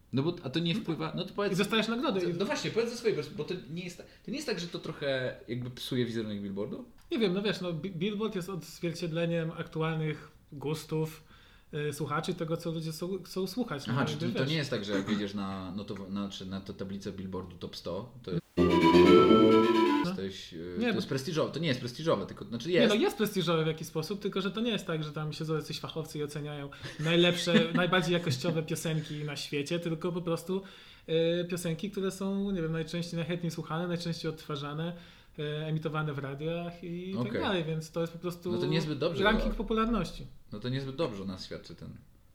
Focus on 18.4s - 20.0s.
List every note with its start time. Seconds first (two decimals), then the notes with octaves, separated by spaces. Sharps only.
18.58 F2 G4
18.69 E4
18.81 E2 E4
18.93 F2 F4
19.04 G2 A4
19.16 B2
19.28 A2
19.39 A2
19.51 E4
19.62 F4
19.74 E4
19.85 D4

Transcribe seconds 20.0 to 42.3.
jesteś, yy, Nie, to jest prestiżowe, to nie jest prestiżowe, tylko, znaczy Nie, jest. no jest prestiżowe w jakiś sposób, tylko że to nie jest tak, że tam siedzą jacyś fachowcy i oceniają najlepsze, najbardziej jakościowe piosenki na świecie, tylko po prostu y, piosenki, które są, nie wiem, najczęściej najchętniej słuchane, najczęściej odtwarzane, y, emitowane w radiach i tak Okej. dalej, więc to jest po prostu No to niezbyt dobrze, ranking popularności. No to niezbyt dobrze nas świadczy ten.